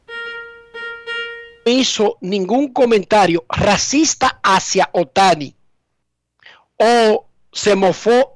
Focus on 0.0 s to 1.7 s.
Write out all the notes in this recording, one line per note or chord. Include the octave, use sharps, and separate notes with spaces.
A#4
A#4
A#4